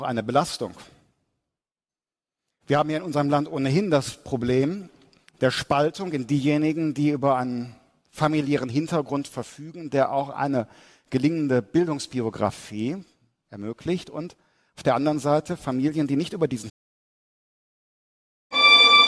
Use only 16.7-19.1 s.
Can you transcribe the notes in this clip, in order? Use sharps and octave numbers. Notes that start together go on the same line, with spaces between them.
D6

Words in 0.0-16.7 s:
eine Belastung. Wir haben hier in unserem Land ohnehin das Problem der Spaltung in diejenigen, die über einen familiären Hintergrund verfügen, der auch eine gelingende Bildungsbiografie ermöglicht und auf der anderen Seite Familien, die nicht über diesen